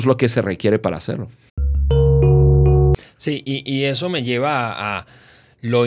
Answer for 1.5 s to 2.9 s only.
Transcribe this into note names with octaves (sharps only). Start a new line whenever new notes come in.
C#2
C#2
C#3 A#4
C#3
C#3 F#4
C#2
C#2
F#4